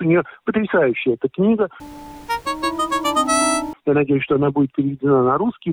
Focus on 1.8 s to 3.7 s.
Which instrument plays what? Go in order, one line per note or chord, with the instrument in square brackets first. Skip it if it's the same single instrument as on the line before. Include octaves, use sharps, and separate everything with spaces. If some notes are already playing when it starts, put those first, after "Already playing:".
Already playing: [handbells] D4
[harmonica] A#4
[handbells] D#4 [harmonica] C#5
[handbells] E4 [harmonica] C#5
[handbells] E4 [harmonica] D#5
[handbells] D#4 [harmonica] C#5
[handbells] D4 [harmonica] D5
[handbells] C4 [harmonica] D#5
[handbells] D4 [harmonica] E5
[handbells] D#4
D#4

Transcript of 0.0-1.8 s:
У нее потрясающая эта книга.